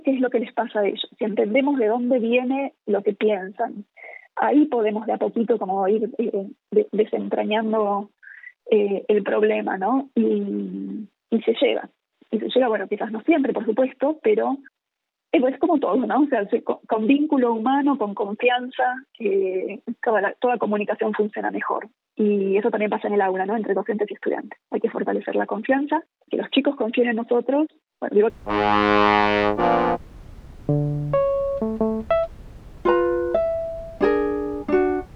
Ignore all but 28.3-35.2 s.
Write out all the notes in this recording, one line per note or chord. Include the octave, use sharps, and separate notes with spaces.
G#2
A#2 F3 B3 D4 F4
D3
C#5
A3
A3
E5
F4 B4 A#5
E5
D4 G#4 A#4
D4 F#4